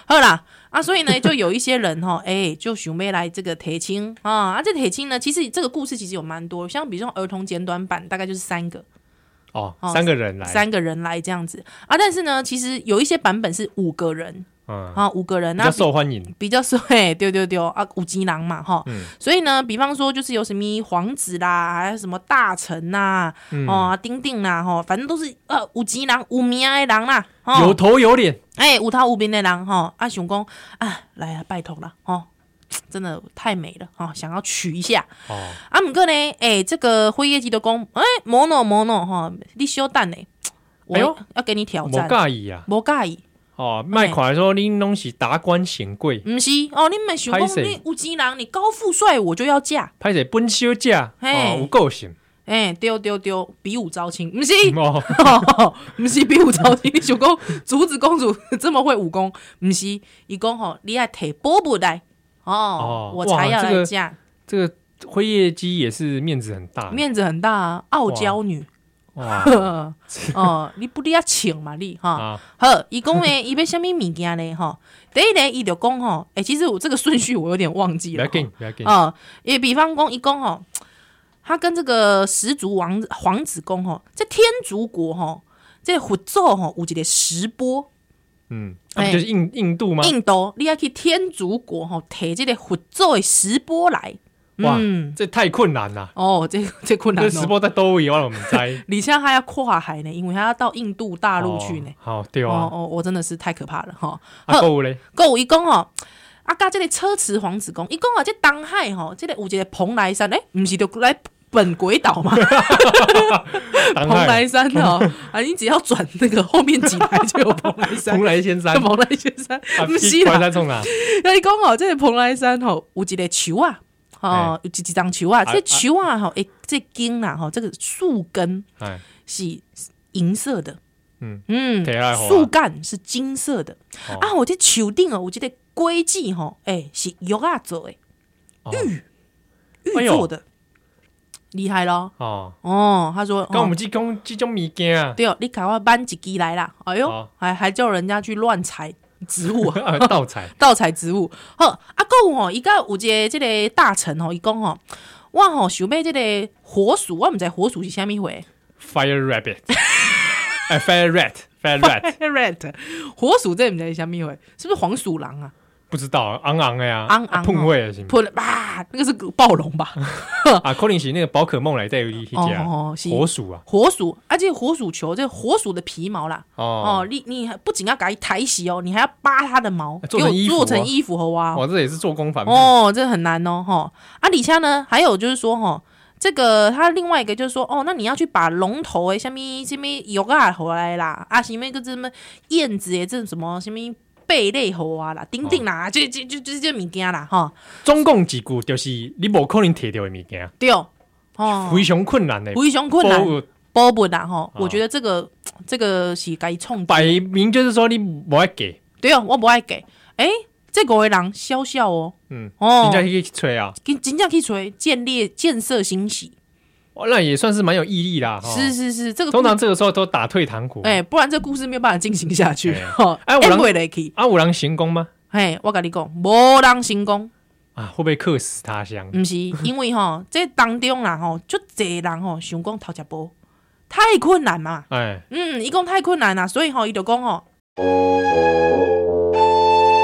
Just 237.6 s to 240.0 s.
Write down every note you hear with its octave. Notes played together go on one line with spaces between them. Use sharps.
F#2 G#5
E2
F#2
F2
F2
A5